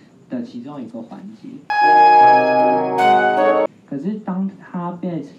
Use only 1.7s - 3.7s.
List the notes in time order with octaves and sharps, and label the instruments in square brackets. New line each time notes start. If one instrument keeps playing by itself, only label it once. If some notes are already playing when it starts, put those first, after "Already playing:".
Already playing: [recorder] G#5
[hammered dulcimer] D#3 F#3
C3
D#3 F#3
[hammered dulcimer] G#3 [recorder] F#5
[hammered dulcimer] D#4 A4 [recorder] C#5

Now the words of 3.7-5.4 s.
可是当他被